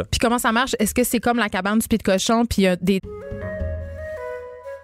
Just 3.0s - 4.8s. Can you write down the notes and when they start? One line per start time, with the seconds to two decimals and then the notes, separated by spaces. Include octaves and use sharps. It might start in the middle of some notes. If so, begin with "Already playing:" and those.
3.03 F#2 G#4
3.22 C#5
3.31 G#2
3.41 F#2 D#5
3.60 E2 C#5
3.79 C#5
3.98 D#5
4.17 B4
4.64 C#5